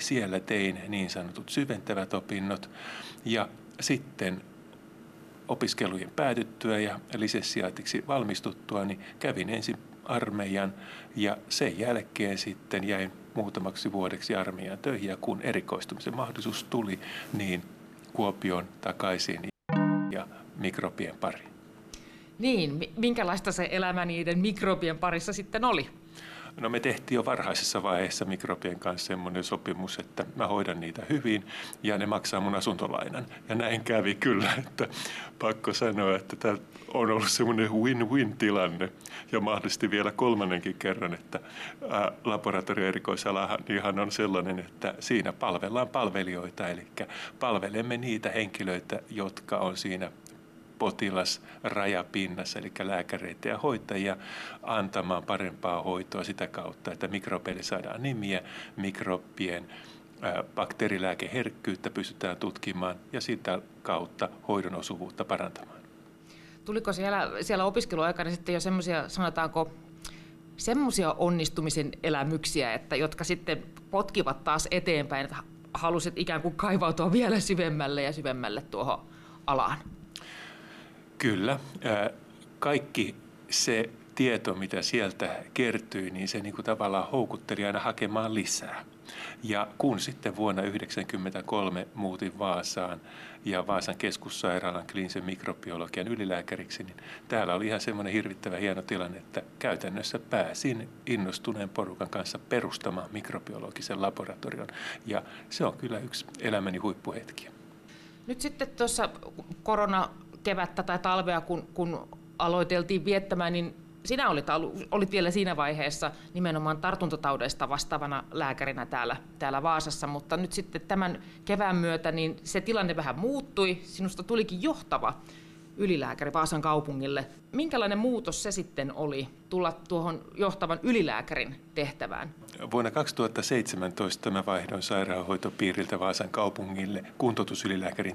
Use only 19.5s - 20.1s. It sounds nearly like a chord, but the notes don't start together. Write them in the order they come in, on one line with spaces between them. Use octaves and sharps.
D#3 G3 D4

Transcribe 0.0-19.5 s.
siellä tein niin sanotut syventävät opinnot ja sitten opiskelujen päätyttyä ja lisenssiaatiksi valmistuttua, niin kävin ensin armeijan ja sen jälkeen sitten jäin muutamaksi vuodeksi armeijan töihin ja kun erikoistumisen mahdollisuus tuli, niin Kuopion takaisin